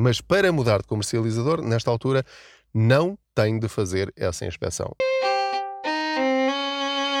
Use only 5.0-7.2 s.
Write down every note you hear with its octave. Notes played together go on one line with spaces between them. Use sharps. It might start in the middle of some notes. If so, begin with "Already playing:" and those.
Already playing: C5
G4
D#4
C4
C#4